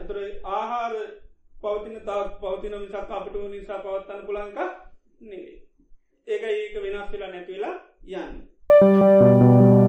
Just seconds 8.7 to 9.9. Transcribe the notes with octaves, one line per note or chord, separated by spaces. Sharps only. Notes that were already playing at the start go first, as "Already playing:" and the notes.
Already playing: D5
G3
G3
B2
B2
G3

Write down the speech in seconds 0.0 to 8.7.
එතුර ආහාර පවතින තාත් පවතින මිසක් අපට නිසා පවත්තන්න පුළංක නෙවේ ඒක ඒක වෙනස් වෙලා නැතිවෙලා යන්න.